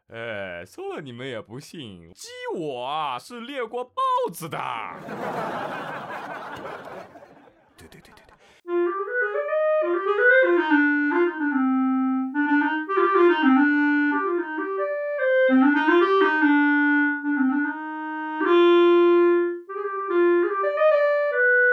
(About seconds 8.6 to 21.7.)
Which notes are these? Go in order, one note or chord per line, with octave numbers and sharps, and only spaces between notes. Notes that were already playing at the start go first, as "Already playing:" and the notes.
F4
G4
G#4
B4
G#4
D5
D#5
F4
G4
G#4
B4
C5
F4
D#4
D4
F4
D#4
D4
C4
D4
D4
D#4
G4
F4
G4
F4
D#4
C4
D4
G4
F4
D#4
G4
D5
C5
C4
D4
D#4
F4
G4
D#4
D4
D4
C4
D4
D#4
G4
F4
G4
G#4
G4
G4
F4
G#4
G4
D5
D#5
D5
B4